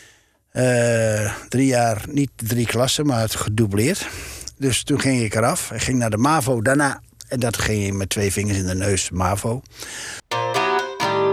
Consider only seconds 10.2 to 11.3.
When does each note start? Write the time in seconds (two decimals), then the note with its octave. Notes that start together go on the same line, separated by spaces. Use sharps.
10.31 A#2 C5
10.54 F#3 B3 E4 G4
10.79 C5
11.00 A2 D#3 G3 G4